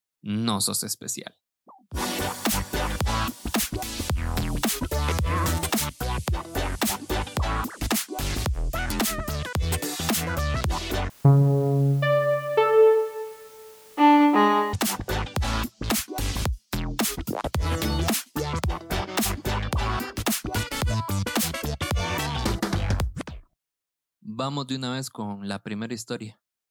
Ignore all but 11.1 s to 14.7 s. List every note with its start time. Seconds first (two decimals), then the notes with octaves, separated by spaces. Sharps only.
11.25 C#3
12.02 D5
12.57 A4
13.98 D4
14.34 G#3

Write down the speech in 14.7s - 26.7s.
Vamos de una vez con la primera historia.